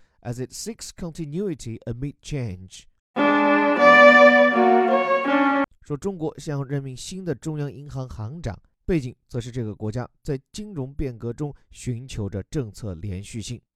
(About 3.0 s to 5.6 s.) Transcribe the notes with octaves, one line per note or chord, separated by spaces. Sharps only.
G#3 D4
B3 D5
A#3 F#4
C#5
C#4 D4